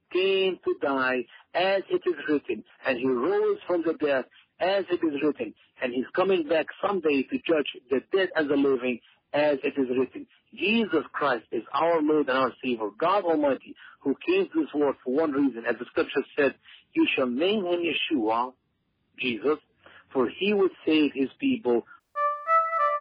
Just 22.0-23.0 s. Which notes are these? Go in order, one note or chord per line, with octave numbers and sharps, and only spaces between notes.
D5
E5
E5
D5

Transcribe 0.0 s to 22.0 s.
came to die as it is written. And he rose from the dead as it is written. And he's coming back someday to judge the dead and the living as it is written. Jesus Christ is our Lord and our Savior, God Almighty, who came to this world for one reason. As the scripture said, you shall name him Yeshua, Jesus, for he would save his people